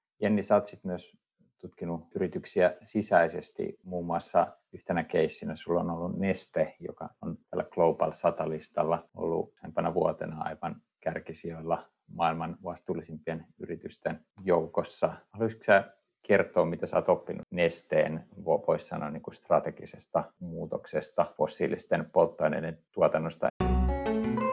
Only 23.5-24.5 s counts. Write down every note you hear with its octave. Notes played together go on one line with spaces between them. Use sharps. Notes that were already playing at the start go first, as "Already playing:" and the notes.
C2 B2 F#3 F#4
C#4
A3
B2
B4 C5